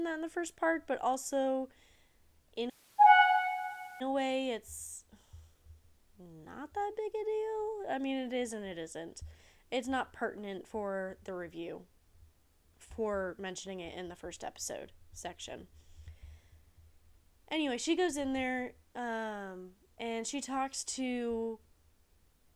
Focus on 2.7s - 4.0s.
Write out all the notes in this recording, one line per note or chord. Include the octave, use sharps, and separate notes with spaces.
G#5
F#5